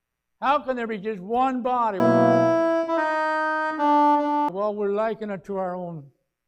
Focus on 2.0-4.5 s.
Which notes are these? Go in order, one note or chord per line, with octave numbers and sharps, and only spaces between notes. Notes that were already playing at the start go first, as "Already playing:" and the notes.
Already playing: B2 F#3 A#3 E4
E4
D#4
D4
D4